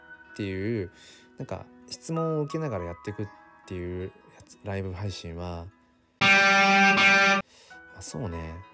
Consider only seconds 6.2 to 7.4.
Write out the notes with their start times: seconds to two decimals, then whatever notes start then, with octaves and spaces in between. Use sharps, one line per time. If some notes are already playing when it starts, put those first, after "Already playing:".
6.22 G3
6.97 G3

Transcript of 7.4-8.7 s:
まあ、そうね。